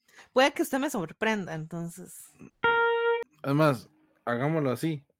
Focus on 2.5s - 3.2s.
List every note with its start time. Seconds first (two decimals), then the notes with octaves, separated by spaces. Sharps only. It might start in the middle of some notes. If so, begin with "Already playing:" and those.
2.64 A#4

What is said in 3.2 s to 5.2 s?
Además, hagámoslo así.